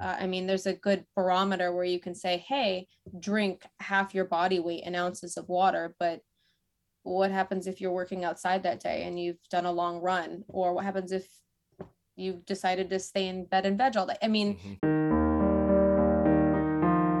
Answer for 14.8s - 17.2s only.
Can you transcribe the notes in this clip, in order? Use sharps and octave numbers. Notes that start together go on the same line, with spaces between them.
D#3
D#2
G3
G3
D#2
D#3
D#4
F3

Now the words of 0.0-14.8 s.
uh, i mean there's a good barometer where you can say hey drink half your body weight in ounces of water but what happens if you're working outside that day and you've done a long run or what happens if you've decided to stay in bed and veg all day i mean Mhm.